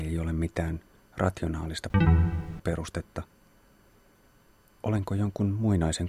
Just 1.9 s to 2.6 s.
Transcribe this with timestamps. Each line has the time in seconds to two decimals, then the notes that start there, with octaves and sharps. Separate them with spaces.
1.94 G2
2.00 E3
2.07 E2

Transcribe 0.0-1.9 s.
ei ole mitään rationaalista